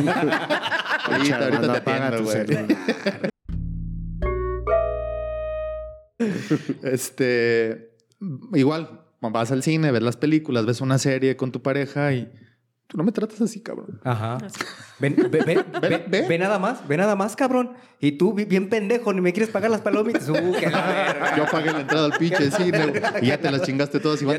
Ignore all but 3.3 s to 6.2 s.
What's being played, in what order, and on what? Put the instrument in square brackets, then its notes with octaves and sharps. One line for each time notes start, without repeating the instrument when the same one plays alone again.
[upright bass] D1 E3
[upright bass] A#1 [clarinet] F#4 [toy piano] G4 D5
[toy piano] G#4 B4 E5 [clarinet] D#5